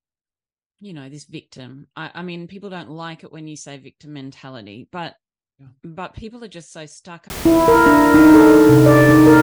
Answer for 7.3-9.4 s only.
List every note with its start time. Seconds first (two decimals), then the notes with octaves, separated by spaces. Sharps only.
7.45 E4
7.68 A#4
7.86 D4
8.14 D#4
8.34 A4
8.69 C3
8.86 D5
9.09 D#4
9.27 A#4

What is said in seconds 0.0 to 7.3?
you know this victim. I, I mean people don't like it when you say victim mentality but yeah. But people are just so stuck.